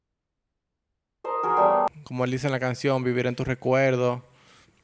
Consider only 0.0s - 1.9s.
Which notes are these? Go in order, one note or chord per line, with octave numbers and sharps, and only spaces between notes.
A#4 C5 D#5
F#4 G#4 A#4
G3 A3 B3 C#5